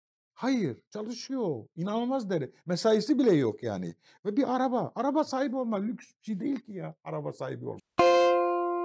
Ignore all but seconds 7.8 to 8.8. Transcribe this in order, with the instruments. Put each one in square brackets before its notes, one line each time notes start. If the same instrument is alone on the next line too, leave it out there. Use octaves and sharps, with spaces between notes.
[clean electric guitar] F4 [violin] C5